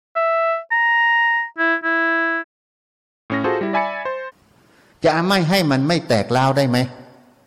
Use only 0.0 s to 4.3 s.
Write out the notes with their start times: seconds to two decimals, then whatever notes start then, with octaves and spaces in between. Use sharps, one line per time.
0.16 E5
0.72 A#5
1.58 E4
1.84 E4
3.30 A2 C#4 A#6
3.44 F4 F#4 G#4 A4 C5
3.61 G3 E4
3.73 D5 E5 G#5 B5 A6 C#7
4.05 C5